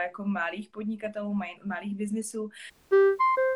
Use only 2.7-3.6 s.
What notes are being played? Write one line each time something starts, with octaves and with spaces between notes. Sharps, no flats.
G4
C6
C5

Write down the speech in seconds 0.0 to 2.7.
jako malých podnikatelů, maj, malých biznisů,